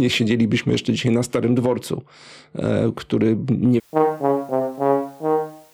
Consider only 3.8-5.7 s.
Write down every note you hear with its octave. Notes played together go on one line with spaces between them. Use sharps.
D#3
C#3
C3
C#3
D#3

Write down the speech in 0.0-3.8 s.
nie siedzielibyśmy jeszcze dzisiaj na Starym Dworcu, e, który nie